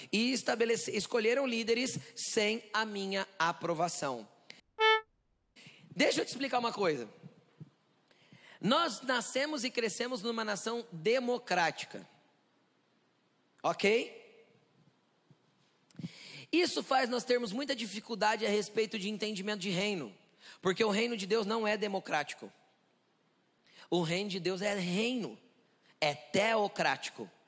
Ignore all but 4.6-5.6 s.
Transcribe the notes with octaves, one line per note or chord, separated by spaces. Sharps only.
A4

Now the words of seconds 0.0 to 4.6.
E escolheram líderes sem a minha aprovação.